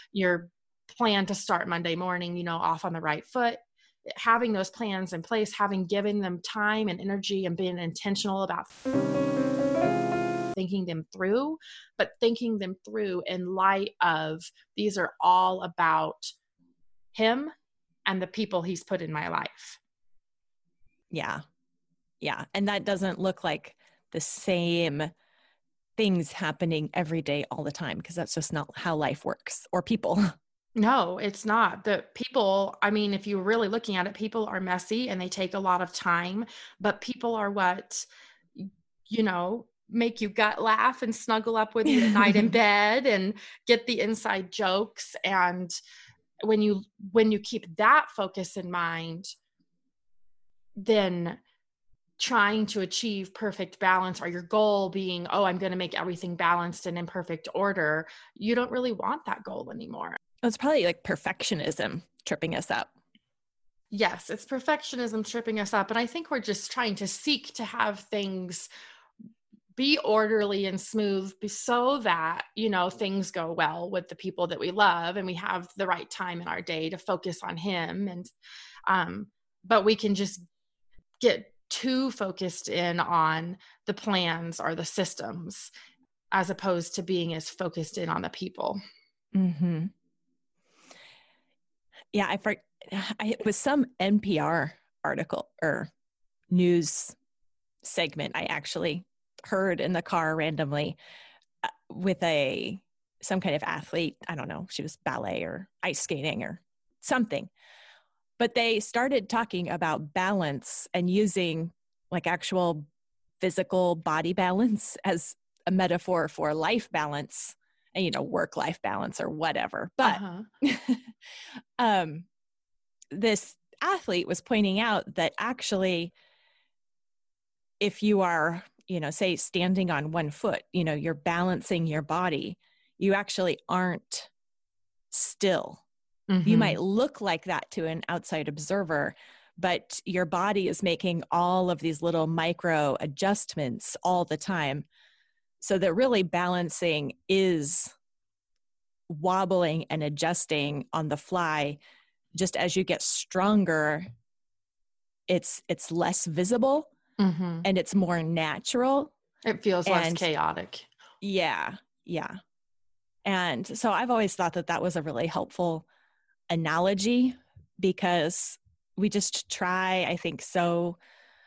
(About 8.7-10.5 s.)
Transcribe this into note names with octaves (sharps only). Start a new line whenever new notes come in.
C4
C3 D#3 G3 C#4
C#4
C4
C#4
E4
C3 E3 G#3 F4
F4